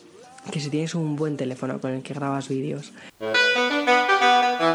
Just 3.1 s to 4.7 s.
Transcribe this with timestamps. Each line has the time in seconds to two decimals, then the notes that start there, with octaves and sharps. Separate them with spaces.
3.22 A2
3.35 B4
3.56 B3
3.70 D4
3.87 B3
4.08 G4
4.21 B3
4.43 B3
4.60 E3